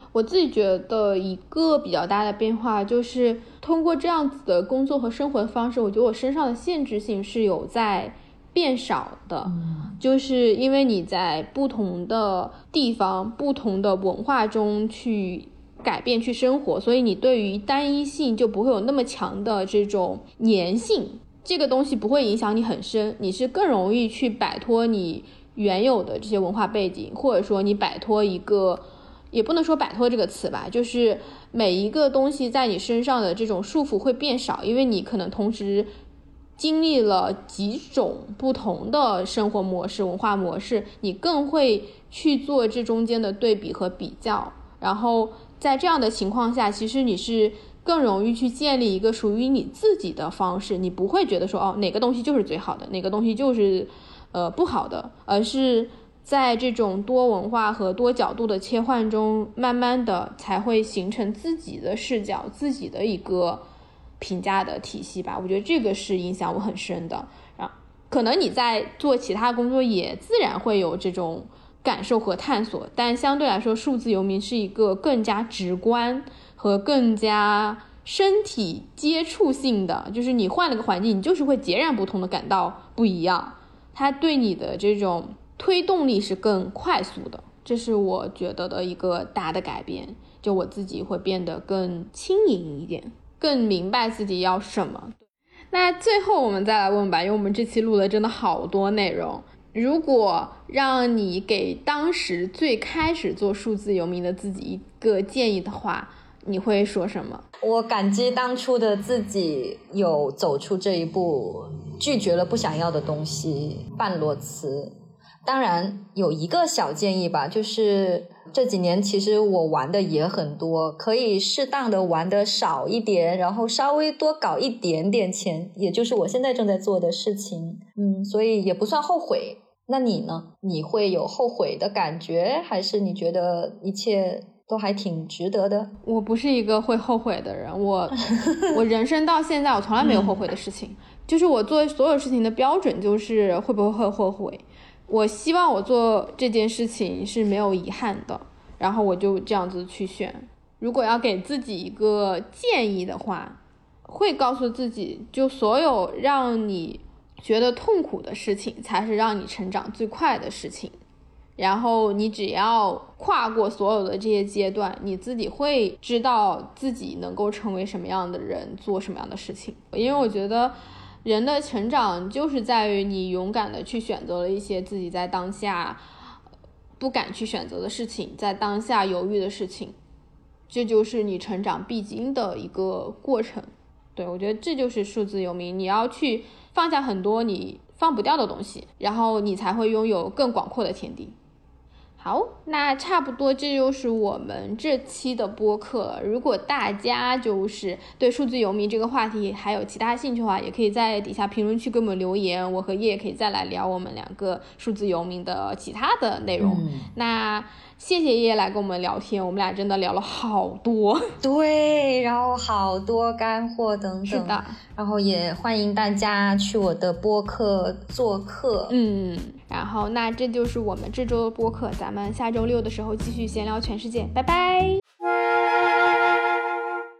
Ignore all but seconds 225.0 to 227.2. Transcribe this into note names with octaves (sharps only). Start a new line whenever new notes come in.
F4 A#4 G#5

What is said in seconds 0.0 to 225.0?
我自己觉得一个比较大的变化就是通过这样子的工作和生活的方式，我觉得我身上的限制性是有在变少的。就是因为你在不同的地方、不同的文化中去改变、去生活，所以你对于单一性就不会有那么强的这种粘性。这个东西不会影响你很深，你是更容易去摆脱你原有的这些文化背景，或者说你摆脱一个，也不能说摆脱这个词吧，就是每一个东西在你身上的这种束缚会变少，因为你可能同时经历了几种不同的生活模式、文化模式，你更会去做这中间的对比和比较，然后在这样的情况下，其实你是。更容易去建立一个属于你自己的方式，你不会觉得说哦哪个东西就是最好的，哪个东西就是呃不好的，而是在这种多文化和多角度的切换中，慢慢的才会形成自己的视角，自己的一个评价的体系吧。我觉得这个是影响我很深的。然可能你在做其他工作也自然会有这种感受和探索，但相对来说，数字游民是一个更加直观。和更加身体接触性的，就是你换了个环境，你就是会截然不同的感到不一样。它对你的这种推动力是更快速的，这是我觉得的一个大的改变。就我自己会变得更轻盈一点，更明白自己要什么。那最后我们再来问吧，因为我们这期录了真的好多内容。如果让你给当时最开始做数字游民的自己一个建议的话，你会说什么？我感激当初的自己有走出这一步，拒绝了不想要的东西，半裸辞。当然有一个小建议吧，就是这几年其实我玩的也很多，可以适当的玩的少一点，然后稍微多搞一点点钱，也就是我现在正在做的事情。嗯，所以也不算后悔。那你呢？你会有后悔的感觉，还是你觉得一切？都还挺值得的。我不是一个会后悔的人，我我人生到现在我从来没有后悔的事情。就是我做所有事情的标准就是会不会会后悔。我希望我做这件事情是没有遗憾的，然后我就这样子去选。如果要给自己一个建议的话，会告诉自己，就所有让你觉得痛苦的事情，才是让你成长最快的事情。然后你只要跨过所有的这些阶段，你自己会知道自己能够成为什么样的人，做什么样的事情。因为我觉得人的成长就是在于你勇敢的去选择了一些自己在当下不敢去选择的事情，在当下犹豫的事情，这就是你成长必经的一个过程。对我觉得这就是数字游民，你要去放下很多你放不掉的东西，然后你才会拥有更广阔的天地。好，那差不多这就是我们这期的播客。如果大家就是对数字游民这个话题还有其他兴趣的话，也可以在底下评论区给我们留言，我和叶可以再来聊我们两个数字游民的其他的内容。那。谢谢爷爷来跟我们聊天，我们俩真的聊了好多， 对，然后好多干货等等，是的，然后也欢迎大家去我的播客做客，嗯，然后那这就是我们这周的播客，咱们下周六的时候继续闲聊全世界，拜拜，